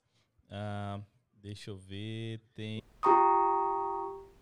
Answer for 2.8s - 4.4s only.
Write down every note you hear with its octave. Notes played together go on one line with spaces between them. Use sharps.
F4 G4 G5 A#5 C#6 D#6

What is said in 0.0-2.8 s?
Ah, Deixa eu ver, tem.